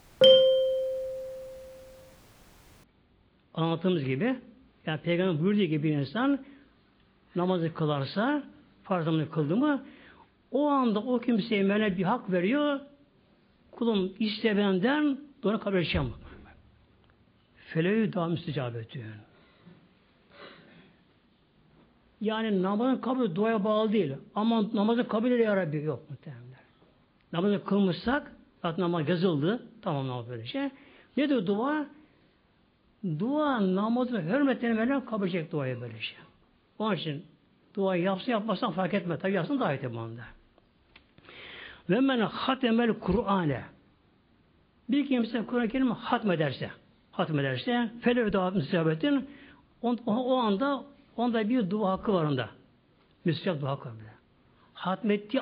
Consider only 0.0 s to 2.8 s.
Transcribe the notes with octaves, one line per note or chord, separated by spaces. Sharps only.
C5 G7